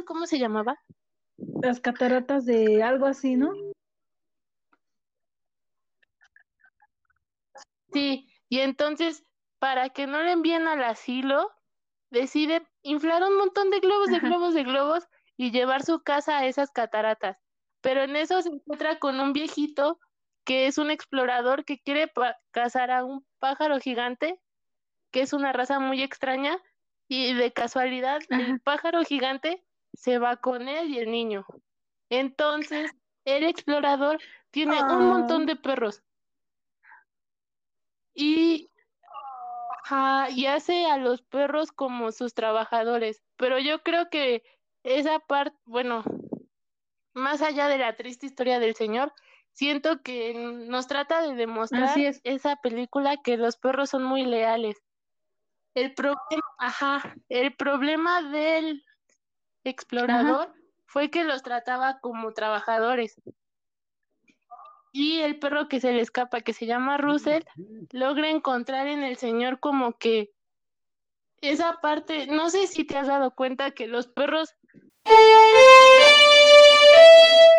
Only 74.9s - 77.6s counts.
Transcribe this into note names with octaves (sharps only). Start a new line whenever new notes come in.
A4
C5
D5
E5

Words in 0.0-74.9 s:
cómo se llamaba? las cataratas de algo así, ¿no? Sí, y entonces, para que no le envíen al asilo, decide inflar un montón de globos, de globos, de globos y llevar su casa a esas cataratas. Pero en eso se encuentra con un viejito que es un explorador que quiere cazar a un pájaro gigante, que es una raza muy extraña, y de casualidad el pájaro gigante se va con él y el niño. Entonces, el explorador tiene un montón de perros y, ajá, y hace a los perros como sus trabajadores. Pero yo creo que esa parte, bueno, más allá de la triste historia del señor, siento que nos trata de demostrar es. esa película que los perros son muy leales. El problema, ajá, el problema del explorador fue que los trataba como trabajadores. Y el perro que se le escapa, que se llama Russell, logra encontrar en el señor como que esa parte, no sé si te has dado cuenta que los perros